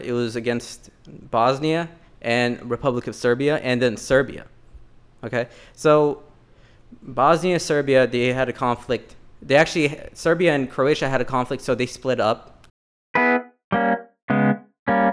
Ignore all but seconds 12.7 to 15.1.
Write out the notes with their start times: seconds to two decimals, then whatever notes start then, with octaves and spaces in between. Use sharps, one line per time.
13.15 B3 E4 G#4 B4
13.72 G3 A#3 C#4
14.30 C#3 G#3 B3
14.88 G3 A#3 C#4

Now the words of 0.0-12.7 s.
It was against Bosnia and Republic of Serbia and then Serbia. Okay? So Bosnia and Serbia they had a conflict. They actually Serbia and Croatia had a conflict so they split up.